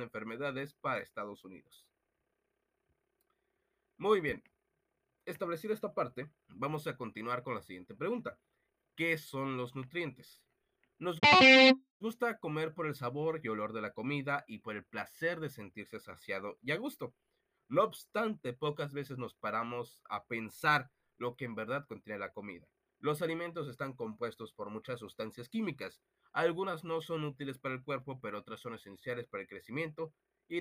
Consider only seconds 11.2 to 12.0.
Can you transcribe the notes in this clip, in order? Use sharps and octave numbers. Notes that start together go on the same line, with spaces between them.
D4
F#4
C4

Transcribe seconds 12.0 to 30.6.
gusta comer por el sabor y olor de la comida y por el placer de sentirse saciado y a gusto. No obstante, pocas veces nos paramos a pensar lo que en verdad contiene la comida. Los alimentos están compuestos por muchas sustancias químicas. Algunas no son útiles para el cuerpo, pero otras son esenciales para el crecimiento y